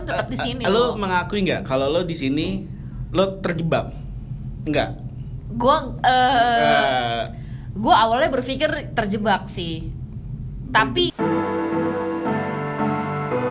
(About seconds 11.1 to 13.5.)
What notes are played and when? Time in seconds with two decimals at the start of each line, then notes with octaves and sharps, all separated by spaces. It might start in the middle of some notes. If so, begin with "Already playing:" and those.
11.19 G2 E3 B3 A4
11.72 G2 E3 B3
12.25 G2 D3 A3
12.78 G2 D3 A3
13.31 B2 B3 B4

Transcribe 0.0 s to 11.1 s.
tetap di Eh, sini. eh, Lo mengakui nggak kalau lo di sini lo terjebak? Enggak. Gua eh Eh, gue awalnya berpikir terjebak sih tapi